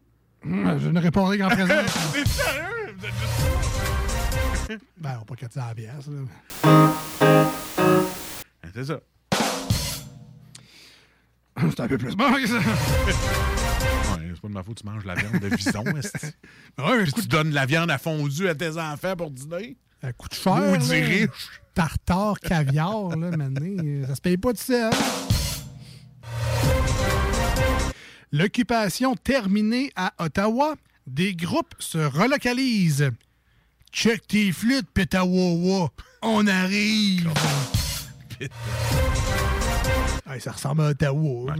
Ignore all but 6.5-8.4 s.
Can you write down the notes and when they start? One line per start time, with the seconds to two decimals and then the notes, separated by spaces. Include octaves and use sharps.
6.64 D#3 G#3 C4
7.21 D#3 G#3 C4
7.78 G#2 D#3 F#3